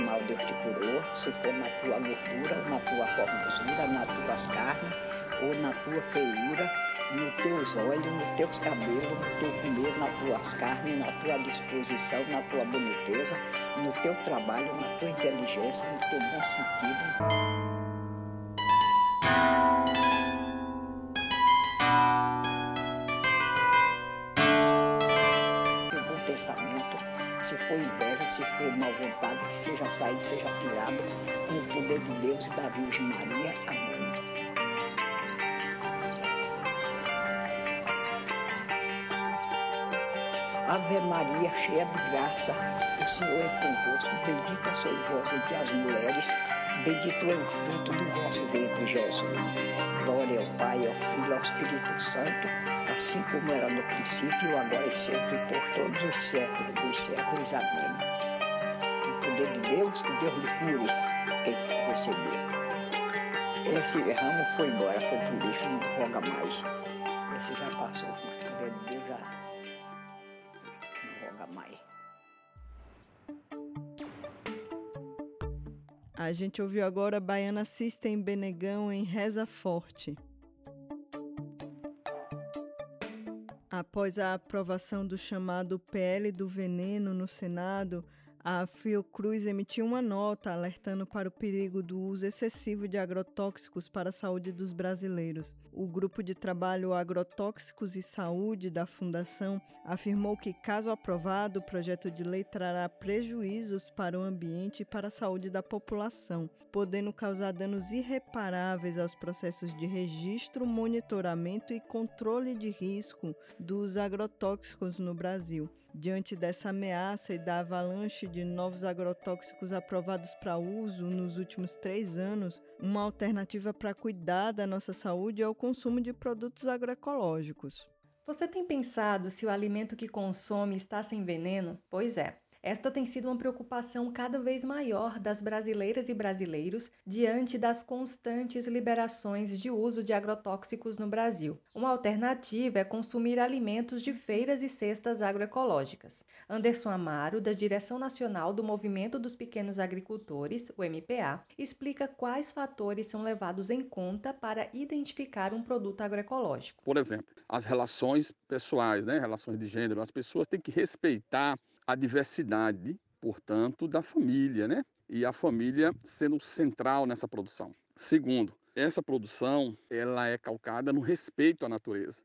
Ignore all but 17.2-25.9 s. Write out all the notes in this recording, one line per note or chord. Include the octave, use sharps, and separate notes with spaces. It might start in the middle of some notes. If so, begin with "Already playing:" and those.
Already playing: G#2 E3 A3
C6
B5
A5
B5
E2 C3 E3 B3
B5
A5
G#5
A5
G#5
B5
C6
B5
B2 B3 D4
G#5
E5
D5
C5
B4
B4
C5
D3 A3 D4
E5
D5
C5
D5
E5
D5